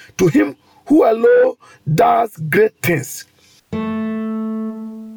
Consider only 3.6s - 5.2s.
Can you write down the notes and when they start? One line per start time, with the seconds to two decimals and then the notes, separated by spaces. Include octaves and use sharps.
3.73 A3